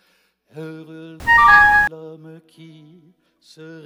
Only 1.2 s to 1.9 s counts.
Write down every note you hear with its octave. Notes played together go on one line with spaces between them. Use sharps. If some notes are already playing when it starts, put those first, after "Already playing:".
A#5
D6
G#5